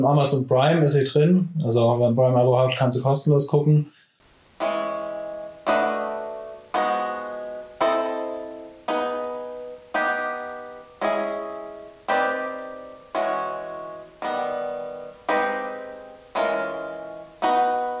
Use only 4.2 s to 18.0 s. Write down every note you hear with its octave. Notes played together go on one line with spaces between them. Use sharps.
E3 G#3 C#4
A3 D4 F#4 B4 D#5
F3 G#3 B3 D#4 F#4
C4 E4 A4 C5 D#5
B3 D#4 G#4 B4
B3 D#4 G4
G#3 C#4 E4 G#4
C4 D#4 G4 B4 D5
E3 G#3 C#4 F#4
D#3 G3 B3
G#3 C4 D#4 G4 B4
E3 G#3 C#4 F4 A#4
B3 D#4 F#4 B4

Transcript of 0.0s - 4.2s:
Im Amazon Prime ist sie drin. Also, wenn man Prime Abo hat, kannst du kostenlos gucken.